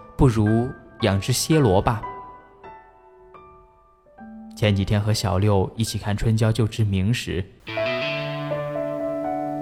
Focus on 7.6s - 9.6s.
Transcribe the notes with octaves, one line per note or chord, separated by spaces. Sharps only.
A2
E5
B2
D3
D5
E5
E5
F#5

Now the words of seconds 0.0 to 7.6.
：“不如……”养只暹罗吧。前几天和小六一起看《春娇救志明》时，